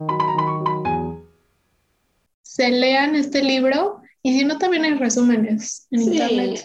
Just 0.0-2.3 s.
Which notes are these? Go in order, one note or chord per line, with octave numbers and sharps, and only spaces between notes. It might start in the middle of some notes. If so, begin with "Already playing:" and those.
Already playing: D#3
F#3 B5
B5
A#5
D#3 B5
C#6
F#3
B5
E2 G#5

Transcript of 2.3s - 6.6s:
se lean este libro y si no, también hay resúmenes en Sí, internet.